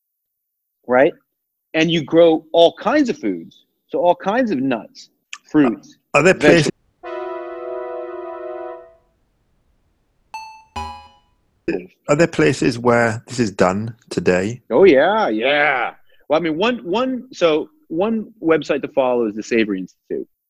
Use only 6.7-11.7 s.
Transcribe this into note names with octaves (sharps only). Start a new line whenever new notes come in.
F4 F#4 B4 D#5 E5
A5
D#2 G#5 B5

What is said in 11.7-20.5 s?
vegetables. Are there places where this is done today? Oh yeah, yeah. Well, I mean, one one so one website to follow is the Savory Institute,